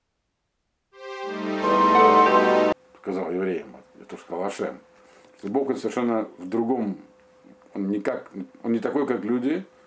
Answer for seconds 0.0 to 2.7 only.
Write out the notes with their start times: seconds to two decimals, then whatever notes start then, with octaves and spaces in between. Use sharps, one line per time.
0.91 G4 C5
1.22 G3 A3 D#4
1.63 E2 C6
1.95 A4 F#5
2.26 B2 G4